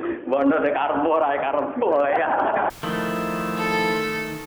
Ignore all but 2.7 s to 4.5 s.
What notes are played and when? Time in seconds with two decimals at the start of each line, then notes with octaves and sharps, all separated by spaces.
2.83 D#3 F3 A3 E4
3.57 A4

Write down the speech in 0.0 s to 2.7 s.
bondo de karbo ora karbo ya.